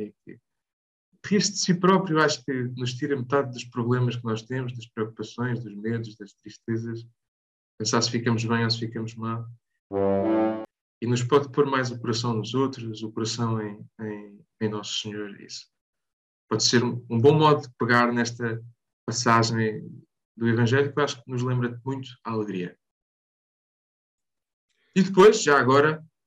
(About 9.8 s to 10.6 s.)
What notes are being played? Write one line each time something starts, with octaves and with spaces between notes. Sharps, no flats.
G2
A2